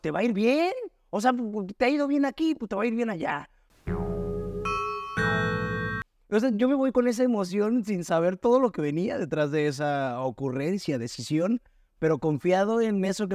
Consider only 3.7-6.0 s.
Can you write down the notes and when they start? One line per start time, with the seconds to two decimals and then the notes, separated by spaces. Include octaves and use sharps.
3.87 E1 F#2 F3 G#4
4.65 C#6 E6 D#7
5.17 A#1 G#2 E3 A4 F#6 G6 A#6